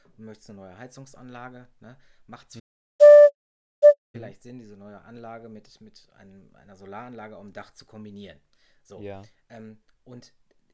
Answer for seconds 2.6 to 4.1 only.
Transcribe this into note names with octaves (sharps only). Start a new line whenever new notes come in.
D5
D5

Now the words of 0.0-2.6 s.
und möchtest eine neue Heizungsanlage, ne, macht es mhm.